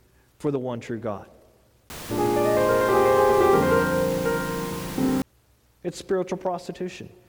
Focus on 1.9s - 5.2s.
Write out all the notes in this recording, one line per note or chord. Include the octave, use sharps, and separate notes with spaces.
A#2 G#3 D4 F4
G#4
D5
D#5
C5
A#4
C5
G4
G#4
C5
G#4
G4
G4
F2 D3 G3 A#4
C5
A#4
C5
A#4
D3 G3 C4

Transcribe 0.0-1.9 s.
for the one true God.